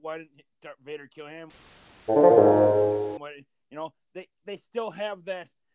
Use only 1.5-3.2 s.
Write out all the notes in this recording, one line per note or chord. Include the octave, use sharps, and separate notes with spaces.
A2
D3
F3
A#2
G#2